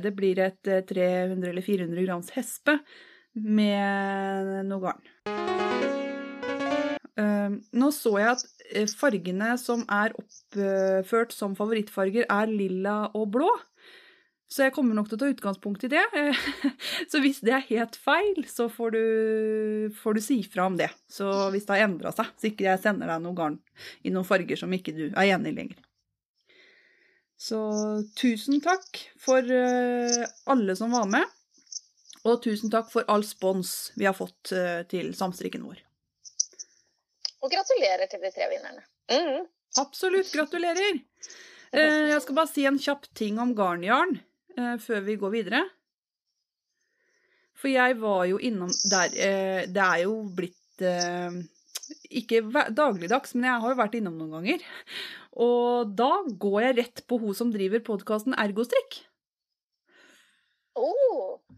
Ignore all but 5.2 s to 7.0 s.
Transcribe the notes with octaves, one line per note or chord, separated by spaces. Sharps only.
G#3 G#4
F4
F#4
G#3 G#4
B3 B4
C#4 C#5
B4
C#4 C#5
C#4 C#5
F5
D4 D5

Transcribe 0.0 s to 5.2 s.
Det blir et eh, 300 eller 400 grams hespe med noe garn.